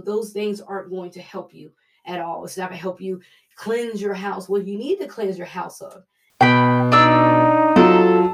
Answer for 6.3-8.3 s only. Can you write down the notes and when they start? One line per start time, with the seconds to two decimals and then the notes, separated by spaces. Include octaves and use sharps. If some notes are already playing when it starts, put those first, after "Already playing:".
6.41 B2 G5 B5
6.92 D4 D#4 D5 E6
7.76 F#3 F4 A4